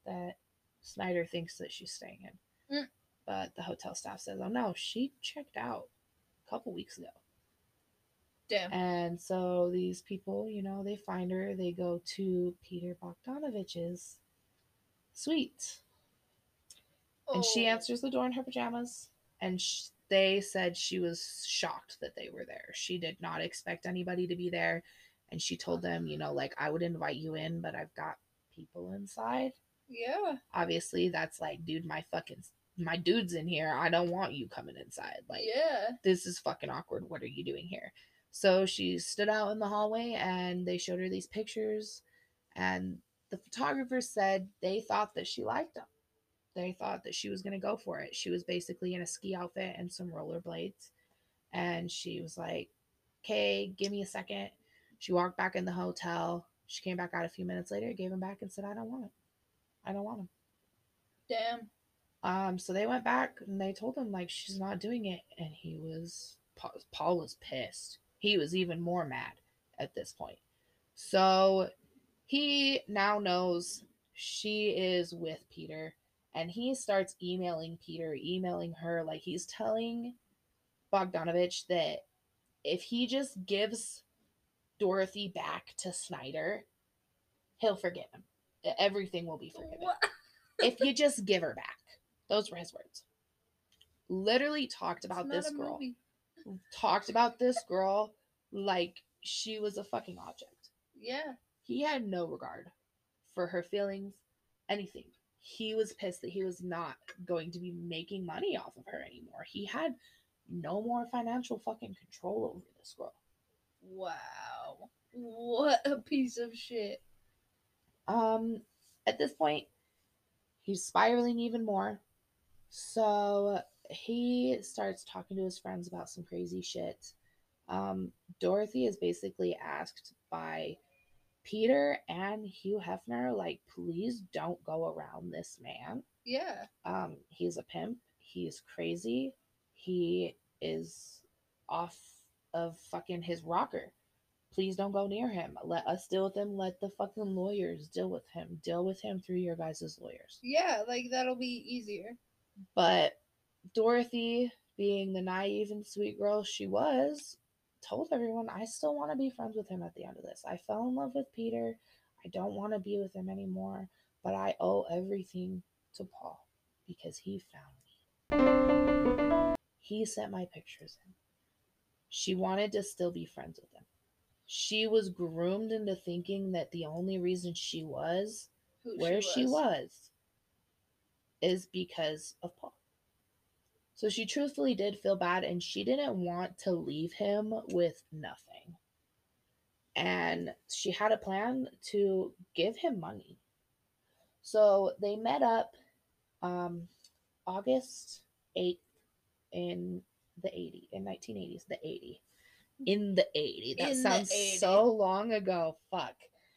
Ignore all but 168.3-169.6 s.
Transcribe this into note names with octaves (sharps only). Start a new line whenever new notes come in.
D4
C4
D4
D4
D4
B3
D4
E4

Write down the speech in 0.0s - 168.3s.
that Snider thinks that she's staying in. Mm. But the hotel staff says, oh no, she checked out a couple weeks ago. Damn. And so these people, you know, they find her, they go to Peter Bogdanovich's suite. And she Oh. answers the door in her pajamas. And sh- they said she was shocked that they were there. She did not expect anybody to be there. And she told them, you know, like, I would invite you in, but I've got people inside. Yeah. Obviously, that's like, dude, my fucking, my dude's in here. I don't want you coming inside. Like, yeah. this is fucking awkward. What are you doing here? So she stood out in the hallway and they showed her these pictures. And the photographers said they thought that she liked them. They thought that she was going to go for it. She was basically in a ski outfit and some rollerblades. And she was like, okay, give me a second. She walked back in the hotel. She came back out a few minutes later, gave him back, and said, I don't want it. I don't want him. Damn. Um, so they went back and they told him like she's not doing it, and he was Paul, was pissed. He was even more mad at this point. So he now knows she is with Peter, and he starts emailing Peter, emailing her like he's telling Bogdanovich that if he just gives Dorothy back to Snider, he'll forgive him. Everything will be forgiven What? if you just give her back. Those were his words. Literally talked about this girl. movie. Talked about this girl like she was a fucking object. Yeah. He had no regard for her feelings, anything. He was pissed that he was not going to be making money off of her anymore. He had no more financial fucking control over this girl. Wow. What a piece of shit. Um, at this point, he's spiraling even more. So he starts talking to his friends about some crazy shit. Um, Dorothy is basically asked by Peter and Hugh Hefner, like, please don't go around this man. Yeah. Um, he's a pimp. He's crazy. He is off of fucking his rocker. Please don't go near him. Let us deal with him. Let the fucking lawyers deal with him. Deal with him through your guys' lawyers. Yeah, like that'll be easier. But Dorothy, being the naive and sweet girl she was, told everyone, I still want to be friends with him at the end of this. I fell in love with Peter. I don't want to be with him anymore, but I owe everything to Paul because he found me.